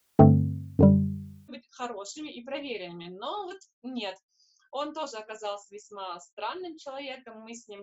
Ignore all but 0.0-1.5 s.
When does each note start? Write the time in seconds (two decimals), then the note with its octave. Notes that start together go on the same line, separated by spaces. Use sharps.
0.19 G2 D3 A3 C4
0.79 F#2 D3 G3